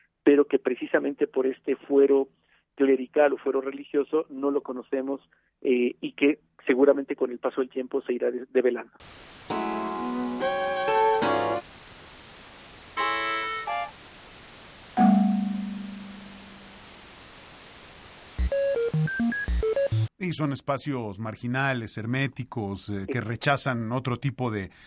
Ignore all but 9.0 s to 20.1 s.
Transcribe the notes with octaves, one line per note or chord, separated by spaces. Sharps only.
F#3 G#3 A3 C#4 E4
B3
C#5 G5
A4
G#2 E3 C#4 D#4 F4 F#4 C#5 D5
E4 G#4 A4 C#5 C6 A#6
B4
D5 F5 G#5 A5
G3 A3 B3 F#5
B1
C#5
A#4
D#3
G6
A#3
G#6
A#1
A4
C#5
A2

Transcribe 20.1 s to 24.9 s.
Y son espacios marginales, herméticos, eh, que rechazan otro tipo de,